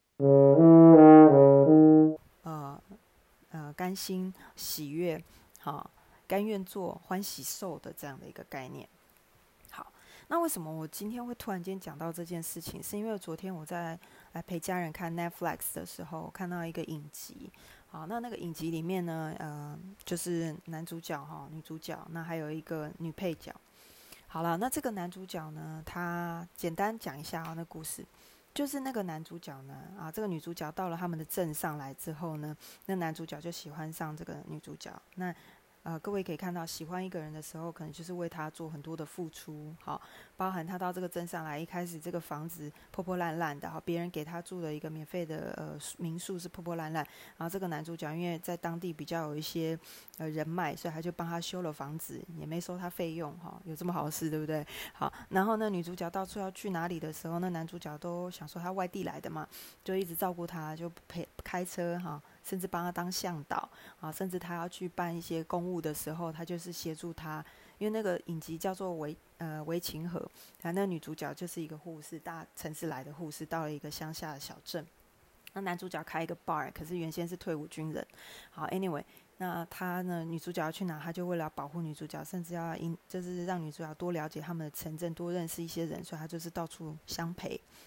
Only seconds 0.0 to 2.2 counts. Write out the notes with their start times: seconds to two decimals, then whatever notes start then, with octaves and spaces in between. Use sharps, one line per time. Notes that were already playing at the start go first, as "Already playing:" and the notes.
0.20 C#3
0.57 E3
0.94 D#3
1.30 C#3
1.66 D#3